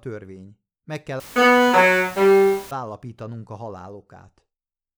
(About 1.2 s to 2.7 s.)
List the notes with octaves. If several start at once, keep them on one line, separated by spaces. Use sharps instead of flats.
B3
F#3
G3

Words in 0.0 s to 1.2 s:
törvény. Meg kell